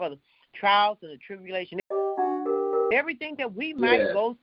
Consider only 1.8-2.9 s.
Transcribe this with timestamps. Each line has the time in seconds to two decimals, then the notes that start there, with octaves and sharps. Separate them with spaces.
1.90 G4 D#5
2.17 D4 F#4
2.45 G4 A#4
2.73 A#4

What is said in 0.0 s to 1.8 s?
for the trials and the tribulation,